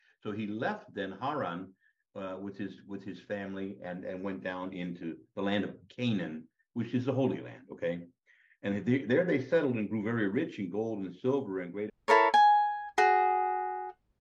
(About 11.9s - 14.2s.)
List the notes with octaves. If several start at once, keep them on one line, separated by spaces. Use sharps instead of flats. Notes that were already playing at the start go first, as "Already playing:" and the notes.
E4 A4 A#4 C#5
G#5
F#4 G#4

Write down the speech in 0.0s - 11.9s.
So he left then Haran uh, with his with his family and and went down into the land of Canaan, which is the Holy Land. Okay, and they, there they settled and grew very rich in gold and silver and great